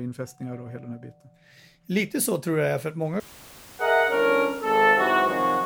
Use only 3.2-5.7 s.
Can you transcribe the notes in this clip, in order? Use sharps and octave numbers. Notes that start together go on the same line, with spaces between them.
G#4 A#4 D#5 E5 F#5
G1 C#4 D4 A#4
G#1 A4
G#2 C3 E3 F#3 F#4
C3 D#3 F3 F#3 G#3 F#4